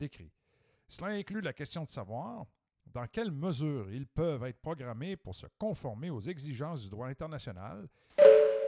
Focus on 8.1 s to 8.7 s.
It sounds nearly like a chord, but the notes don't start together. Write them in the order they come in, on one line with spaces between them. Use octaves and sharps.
D5 C#5 A4